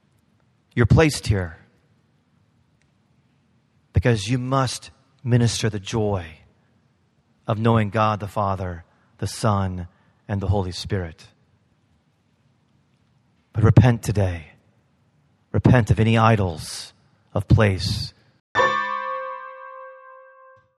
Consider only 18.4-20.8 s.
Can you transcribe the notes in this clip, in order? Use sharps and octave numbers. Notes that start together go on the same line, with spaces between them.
C5 B5 C#6 D6 A6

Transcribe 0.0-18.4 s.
You're placed here because you must minister the joy of knowing God the Father the Son, and the Holy Spirit. But repent today. Repent of any idols of place